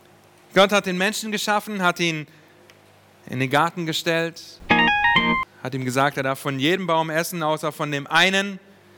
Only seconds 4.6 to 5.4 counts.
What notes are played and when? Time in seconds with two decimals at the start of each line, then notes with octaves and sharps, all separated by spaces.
4.70 F3 A#3 D#4 G#5
4.79 A#5
4.88 G#5
5.04 A#5
5.16 F3 A#3 D#4 C6